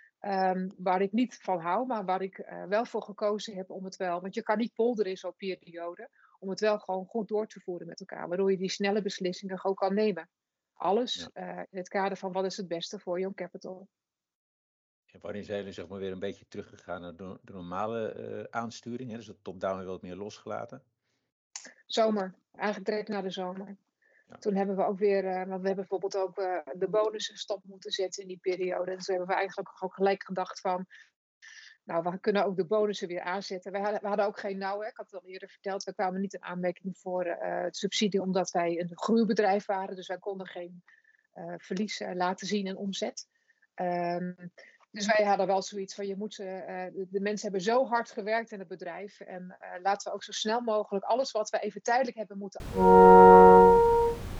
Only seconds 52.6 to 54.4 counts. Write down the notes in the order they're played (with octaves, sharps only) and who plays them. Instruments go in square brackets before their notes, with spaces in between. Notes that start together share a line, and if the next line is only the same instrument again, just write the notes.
[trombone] F#3 [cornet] A#4